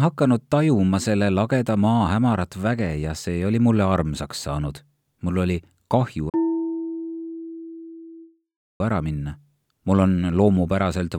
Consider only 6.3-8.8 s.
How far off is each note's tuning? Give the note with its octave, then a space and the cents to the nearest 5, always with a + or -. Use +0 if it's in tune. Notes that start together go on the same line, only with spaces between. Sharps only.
E4 -5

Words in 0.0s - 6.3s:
hakanud tajuma selle lageda maa hämarat väge ja see oli mulle armsaks saanud. mul oli kahju